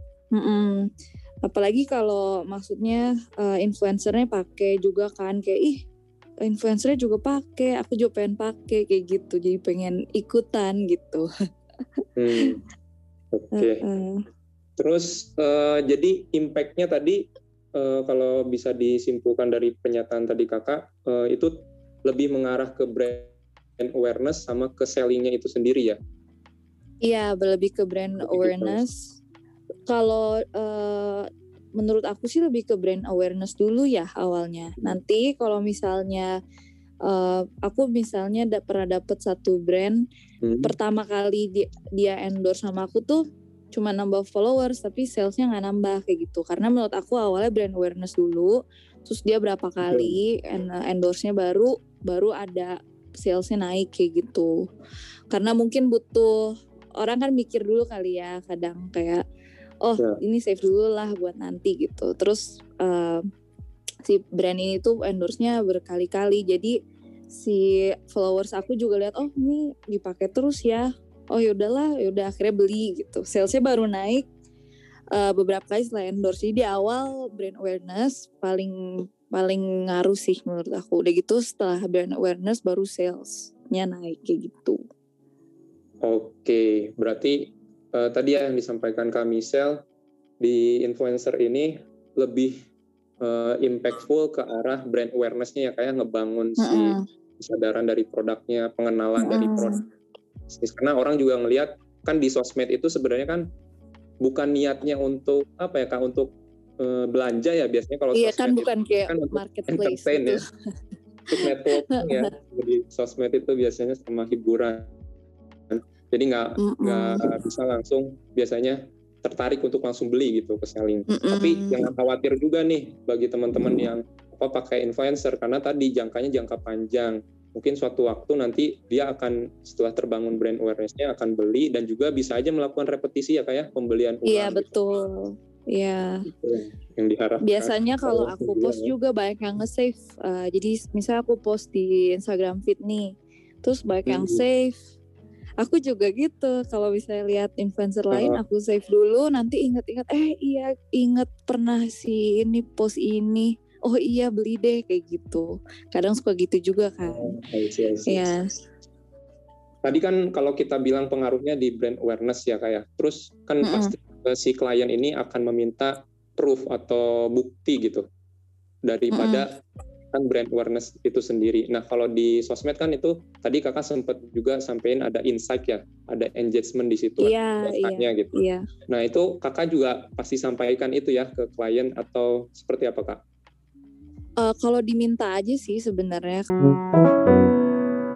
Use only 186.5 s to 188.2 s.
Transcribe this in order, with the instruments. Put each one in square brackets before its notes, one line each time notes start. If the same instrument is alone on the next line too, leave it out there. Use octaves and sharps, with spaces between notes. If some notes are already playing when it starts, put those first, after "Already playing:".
Already playing: [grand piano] F#3
[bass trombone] C#3
[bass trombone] E3 [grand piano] E4
[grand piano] C#4
[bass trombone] F#2 [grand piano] B3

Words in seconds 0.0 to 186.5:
Mm-mm. Apalagi kalau maksudnya uh, influencernya pakai juga kan kayak ih influencernya juga pakai, aku juga pengen pakai kayak gitu, jadi pengen ikutan gitu. Hmm. Oke. Uh-uh. Terus eh, jadi impactnya tadi eh, kalau bisa disimpulkan dari pernyataan tadi kakak eh, itu lebih mengarah ke brand awareness sama ke sellingnya itu sendiri ya. Iya, lebih ke brand Lebih awareness. Kalau eh, menurut aku sih lebih ke brand awareness dulu ya awalnya. Nanti kalau misalnya eh, aku misalnya da- pernah dapet satu brand Hmm. pertama kali dia, dia endorse sama aku tuh cuma nambah followers tapi salesnya nggak nambah kayak gitu karena menurut aku awalnya brand awareness dulu terus dia berapa kali en- endorse-nya baru baru ada salesnya naik kayak gitu karena mungkin butuh orang kan mikir dulu kali ya kadang kayak oh Ya. ini save dulu lah buat nanti gitu. Terus eh, si brand ini tuh endorse-nya berkali-kali. Jadi si followers aku juga lihat oh ini dipakai terus ya. Oh yaudahlah yaudah akhirnya beli gitu. Salesnya baru naik uh, beberapa kali setelah endorse. Jadi di awal brand awareness paling paling ngaruh sih menurut aku. Udah gitu setelah brand awareness baru salesnya naik kayak gitu Oke, berarti uh, tadi ya yang disampaikan Kak Michelle di influencer ini lebih uh, impactful ke arah brand awareness-nya ya kayak ngebangun si kesadaran dari produknya, pengenalan dari produk. Karena orang juga ngelihat kan di sosmed itu sebenarnya kan bukan niatnya untuk apa ya Kak untuk uh, belanja ya biasanya kalau Iya kan bukan kayak kan marketplace gitu. ya. Untuk networking ya. Di sosmed itu biasanya sama hiburan jadi nggak nggak mm -mm. bisa langsung biasanya tertarik untuk langsung beli gitu ke selling. Mm -mm. Tapi jangan khawatir juga nih bagi teman-teman mm. yang apa pakai influencer karena tadi jangkanya jangka panjang. Mungkin suatu waktu nanti dia akan setelah terbangun brand awareness-nya akan beli dan juga bisa aja melakukan repetisi ya kayak pembelian ulang. Iya gitu. betul. Iya. Yang diharapkan. Biasanya kalau aku post ya. juga banyak yang nge-save. Uh, jadi misalnya aku post di Instagram feed nih, terus banyak hmm. yang save aku juga gitu. Kalau bisa lihat influencer uh. lain aku save dulu. Nanti inget-inget eh iya inget pernah si ini post ini. Oh iya beli deh kayak gitu. Kadang suka gitu juga kan. Oh, ya tadi kan kalau kita bilang pengaruhnya di brand awareness ya kayak ya. terus kan mm -hmm. pasti si klien ini akan meminta proof atau bukti gitu. Daripada mm -hmm kan brand awareness itu sendiri. Nah kalau di sosmed kan itu tadi kakak sempat juga sampein ada insight ya, ada engagement di situ, yeah, iya, gitu. Yeah. Nah itu kakak juga pasti sampaikan itu ya ke klien atau seperti apa kak? Uh, kalau diminta aja sih sebenarnya.